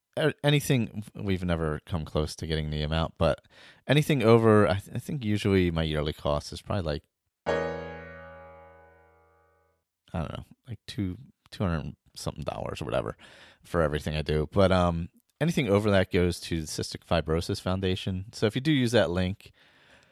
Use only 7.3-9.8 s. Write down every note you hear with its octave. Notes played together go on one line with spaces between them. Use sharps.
E2 G#4 A#4 C#5 D#5 G#5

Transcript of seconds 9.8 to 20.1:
I don't know, like two two hundred something dollars or whatever for everything I do. But um, anything over that goes to the Cystic Fibrosis Foundation. So if you do use that link,